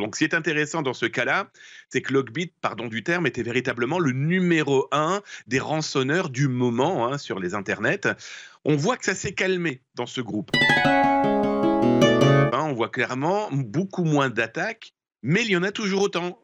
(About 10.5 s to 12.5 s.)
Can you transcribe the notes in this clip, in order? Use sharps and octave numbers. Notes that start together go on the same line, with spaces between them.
B5
A5
G#5
F#5
C#4 E5
C#4
G#3
C#4
E4
B2
A3 D5
C#3 D5